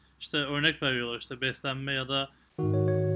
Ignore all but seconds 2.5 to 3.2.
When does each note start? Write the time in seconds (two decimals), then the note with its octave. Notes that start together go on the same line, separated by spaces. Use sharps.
2.59 G#2 D#3 F#4
2.74 C#5
2.88 C#5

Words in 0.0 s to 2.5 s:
İşte örnek veriyorlar işte beslenme ya da